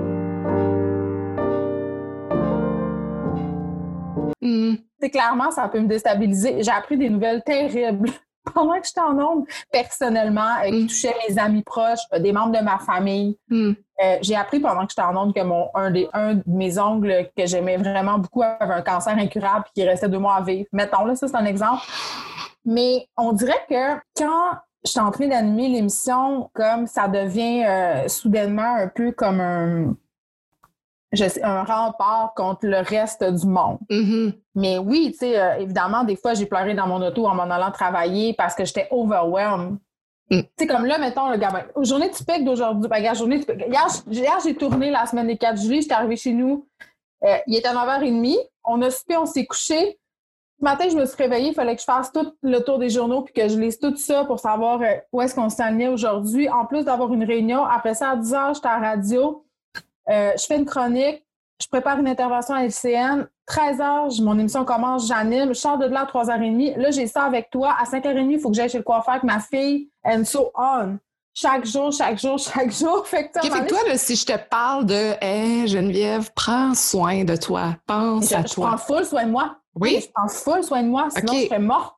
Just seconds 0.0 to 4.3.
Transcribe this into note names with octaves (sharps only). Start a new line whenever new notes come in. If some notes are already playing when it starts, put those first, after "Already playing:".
Already playing: G2 F3 A#3 D4
G2 G3 A#3 D4
C3 A#3 D4 D5
D2 D3 F3 D5
C5
A#4
C5
C5
F2 D3 F3 C4
D3 A#3 D4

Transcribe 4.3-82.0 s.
Hmm. c'est clairement, ça peut me déstabiliser. J'ai appris des nouvelles terribles pendant que j'étais en onde, personnellement, euh, qui Mm. touchaient mes amis proches, euh, des membres de ma famille. Hmm. Euh, j'ai appris pendant que j'étais en onde que mon, un, des, un de mes ongles que j'aimais vraiment beaucoup avait un cancer incurable et qui restait deux mois à vivre. Mettons, là, ça, c'est un exemple. Mais on dirait que quand je suis en train d'animer l'émission, comme ça devient euh, soudainement un peu comme un, je sais, un rempart contre le reste du monde. Mhm. Mais oui, tu sais, euh, évidemment, des fois, j'ai pleuré dans mon auto en m'en allant travailler parce que j'étais overwhelmed. Mm. Tu sais, comme là, mettons, le gamin. Journée typique d'aujourd'hui. Ben, regarde, journée typique. Hier, hier, j'ai tourné la semaine des 4 juillet. J'étais arrivée chez nous. Euh, il était 9h30. On a soupé, on s'est couché. Ce matin, je me suis réveillée. Il fallait que je fasse tout le tour des journaux puis que je lise tout ça pour savoir euh, où est-ce qu'on s'alignait aujourd'hui. En plus d'avoir une réunion. Après ça, à 10 h, j'étais à la radio. Euh, je fais une chronique. Je prépare une intervention à LCN. 13 h, mon émission commence, j'anime. Je sors de là à 3h30. Là, j'ai ça avec toi. À 5h30, il faut que j'aille chez le coiffeur avec ma fille. And so on. Chaque jour, chaque jour, chaque jour. Fait que, tu sais, Ok, à un fait que toi, là, si je te parle de Hey, Geneviève, prends soin de toi, pense donné, à je, je prends toi. full soin de moi. Oui? Je prends full soin de moi, sinon je serais morte.